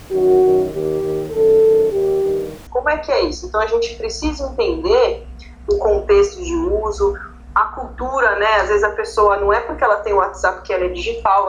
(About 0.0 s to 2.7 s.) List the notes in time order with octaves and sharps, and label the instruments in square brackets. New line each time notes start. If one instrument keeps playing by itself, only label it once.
[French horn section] F#2 D#3 F#4
F#2 D#3
D#2 D#3 G4
D#2 D#3
F#2 D#3 A4
F#2 D#3
D#2 D#3 G4
G2 D#3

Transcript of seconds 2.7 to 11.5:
Como é que é isso? Então a gente precisa entender o contexto de uso, a cultura, né? Às vezes a pessoa não é porque ela tem o WhatsApp que ela é digital,